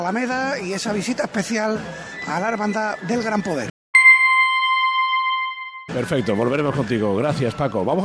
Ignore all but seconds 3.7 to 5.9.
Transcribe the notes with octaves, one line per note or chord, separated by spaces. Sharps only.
C6 C7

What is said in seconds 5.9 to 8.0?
Perfecto, volveremos contigo. Gracias, Paco. Vamos